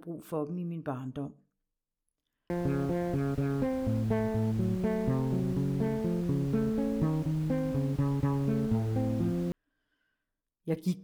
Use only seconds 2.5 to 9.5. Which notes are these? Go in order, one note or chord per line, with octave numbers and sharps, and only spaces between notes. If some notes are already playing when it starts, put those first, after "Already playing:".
Already playing: F3
C#3
F3
C#3
C#3
C4
A2
A3
A2
F#3
A3
C3
F#3
C#3
A3
F3
C#3
A3
C#4
D#3
D#3
C4
C#3
C#3
C#3
A3
A2
C4
F3